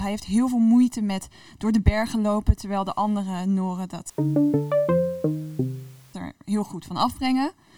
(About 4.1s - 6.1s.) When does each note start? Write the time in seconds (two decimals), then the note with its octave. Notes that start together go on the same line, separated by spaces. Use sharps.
4.18 D3 D#4
4.36 D4
4.54 D3 A4
4.72 D5
4.89 F2 C5
5.24 D#3
5.59 C3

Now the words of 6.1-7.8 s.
er heel goed van afbrengen.